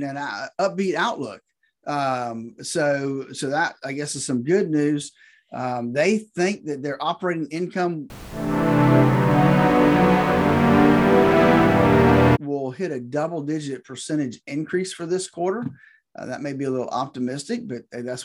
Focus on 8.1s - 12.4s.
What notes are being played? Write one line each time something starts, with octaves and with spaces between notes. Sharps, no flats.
C3 E3 A3 D4
D3 F#3 B3 D#4
F2 D3 F#3 B3
F#2 D3 G3 A#3
G#2 E3 G3 B3 E4
E2 B2 G3 A#3 D4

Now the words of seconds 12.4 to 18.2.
will hit a double-digit percentage increase for this quarter. Uh, that may be a little optimistic, but that's